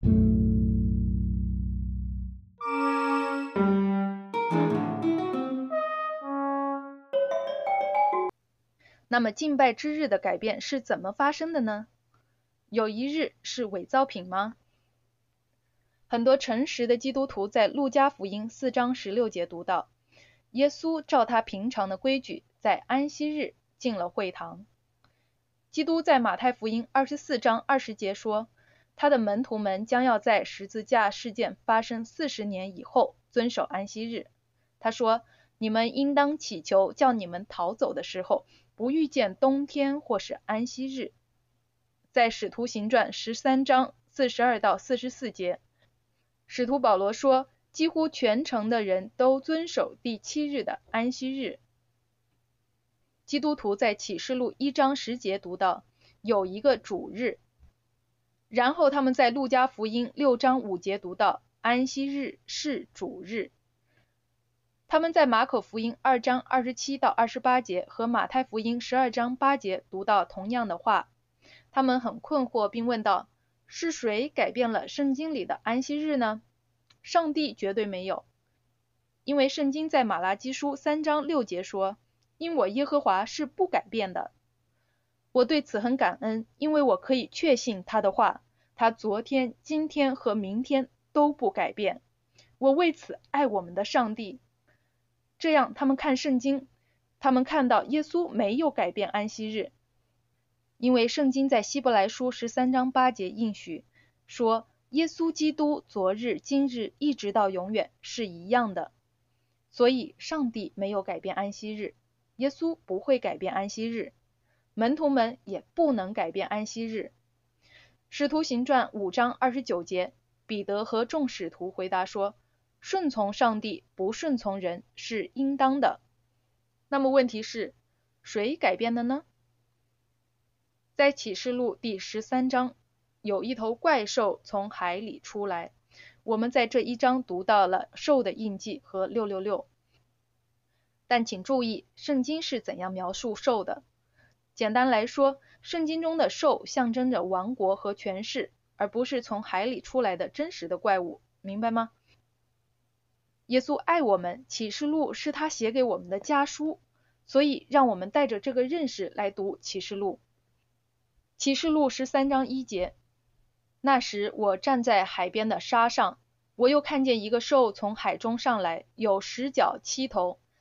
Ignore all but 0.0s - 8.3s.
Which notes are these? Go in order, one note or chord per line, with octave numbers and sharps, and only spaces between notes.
B1 F#2 A2 A3
C#4 A#4 D6 E7
G3
A#4
E3 G#3 D4
A2 D3
E4
F#4
C4
D#5
C#4
C#5
E5
D5
G5
D5
G#5
F#4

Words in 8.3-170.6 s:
那么敬拜之日的改变是怎么发生的呢？有一日是伪造品吗？很多诚实的基督徒在路加福音四章十六节读到，耶稣照他平常的规矩，在安息日进了会堂。基督在马太福音二十四章二十节说，他的门徒们将要在十字架事件发生四十年以后。遵守安息日，他说：“你们应当祈求，叫你们逃走的时候，不遇见冬天或是安息日。”在使徒行传十三章四十二到四十四节，使徒保罗说：“几乎全城的人都遵守第七日的安息日。”基督徒在启示录一章十节读到有一个主日，然后他们在路加福音六章五节读到。安息日是主日。他们在马可福音二章二十七到二十八节和马太福音十二章八节读到同样的话。他们很困惑，并问道：“是谁改变了圣经里的安息日呢？”上帝绝对没有，因为圣经在马拉基书三章六节说：“因我耶和华是不改变的。”我对此很感恩，因为我可以确信他的话。他昨天、今天和明天。都不改变，我为此爱我们的上帝。这样，他们看圣经，他们看到耶稣没有改变安息日，因为圣经在希伯来书十三章八节应许说，耶稣基督昨日、今日一直到永远是一样的。所以，上帝没有改变安息日，耶稣不会改变安息日，门徒们也不能改变安息日。使徒行传五章二十九节。彼得和众使徒回答说：“顺从上帝，不顺从人是应当的。”那么问题是，谁改变的呢？在启示录第十三章，有一头怪兽从海里出来。我们在这一章读到了兽的印记和六六六。但请注意，圣经是怎样描述兽的？简单来说，圣经中的兽象征着王国和权势。而不是从海里出来的真实的怪物，明白吗？耶稣爱我们，启示录是他写给我们的家书，所以让我们带着这个认识来读启示录。启示录十三章一节，那时我站在海边的沙上，我又看见一个兽从海中上来，有十角七头，